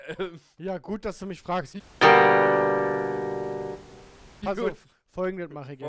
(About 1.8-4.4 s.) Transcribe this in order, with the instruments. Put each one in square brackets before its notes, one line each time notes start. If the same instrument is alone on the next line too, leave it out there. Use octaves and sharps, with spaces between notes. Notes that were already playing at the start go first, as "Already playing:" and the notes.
[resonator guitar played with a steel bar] B2 D3 G3 A#3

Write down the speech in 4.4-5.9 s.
Pass Gut. auf, folgendes mache ich jetzt.